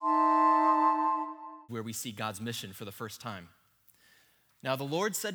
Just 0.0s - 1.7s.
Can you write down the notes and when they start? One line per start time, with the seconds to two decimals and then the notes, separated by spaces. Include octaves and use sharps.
0.02 D#4 E5 A5 C6